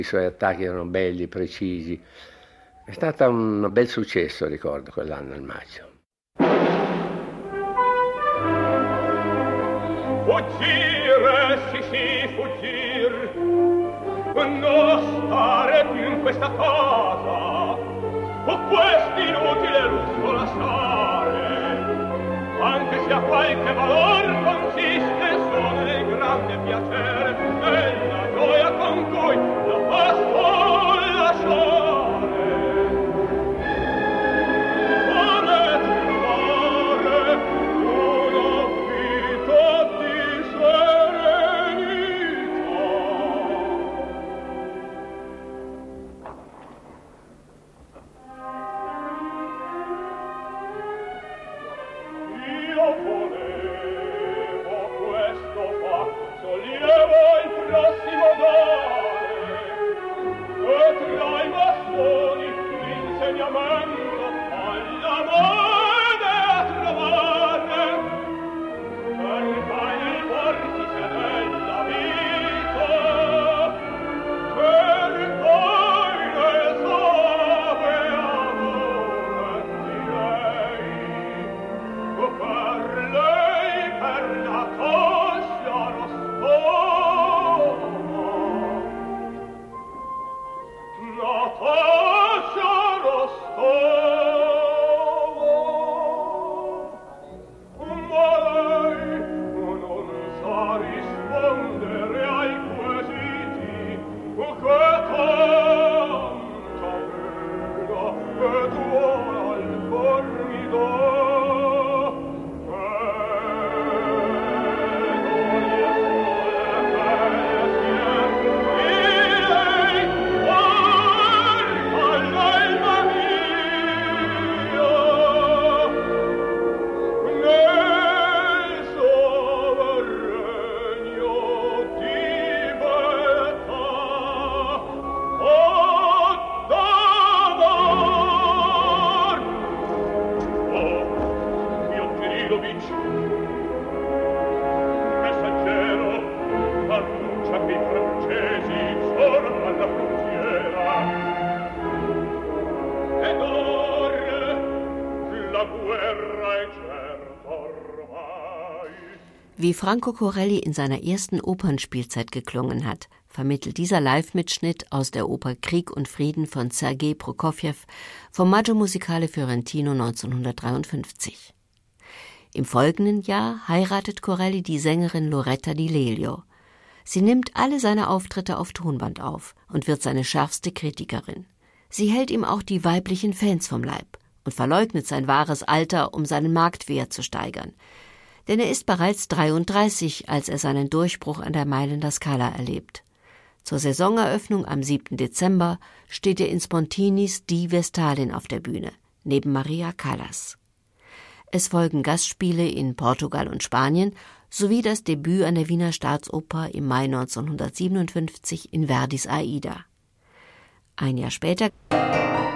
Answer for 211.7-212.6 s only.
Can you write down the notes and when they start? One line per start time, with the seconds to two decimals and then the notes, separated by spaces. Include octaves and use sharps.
211.91 G#2 B2 D#3 A#3 C4 D#4 D#5 F5
212.13 G#2 B2 D#3 D4 A#4
212.34 A#5 B5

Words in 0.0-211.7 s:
i suoi attacchi erano belli, precisi. È stato un bel successo, ricordo, quell'anno al maggio. fuggire, sì sì, fuggir. Non stare più in questa casa, o quest'inutile lusso lasciare. Anche se a qualche valor consiste solo nel grande piacere e la gioia con cui la posso lasciare. Franco Corelli in seiner ersten Opernspielzeit geklungen hat, vermittelt dieser Live-Mitschnitt aus der Oper Krieg und Frieden von Sergei Prokofjew vom Maggio Musicale Fiorentino 1953. Im folgenden Jahr heiratet Corelli die Sängerin Loretta Di Lelio. Sie nimmt alle seine Auftritte auf Tonband auf und wird seine schärfste Kritikerin. Sie hält ihm auch die weiblichen Fans vom Leib und verleugnet sein wahres Alter, um seinen Marktwert zu steigern denn er ist bereits 33, als er seinen Durchbruch an der Mailänder Scala erlebt. Zur Saisoneröffnung am 7. Dezember steht er in Spontinis Die Vestalin auf der Bühne, neben Maria Callas. Es folgen Gastspiele in Portugal und Spanien sowie das Debüt an der Wiener Staatsoper im Mai 1957 in Verdis Aida. Ein Jahr später